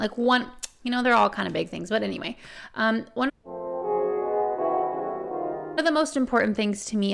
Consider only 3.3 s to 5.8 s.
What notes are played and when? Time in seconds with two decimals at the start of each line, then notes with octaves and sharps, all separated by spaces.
3.45 A#2 F3 A3 C4
3.81 E2 C#3 F#3 F#4 G#4
4.18 B2 G#3 B3
4.55 F2 C#3 E3 E4 F#4
4.91 F2 C#3 E3 G3 B3 E4 F#4
5.28 G#2 D#3 G3 D#4 F4